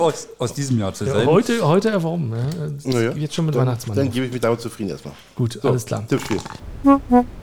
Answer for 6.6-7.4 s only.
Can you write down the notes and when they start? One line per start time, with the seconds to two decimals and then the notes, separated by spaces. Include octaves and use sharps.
6.84 C#4
7.10 B3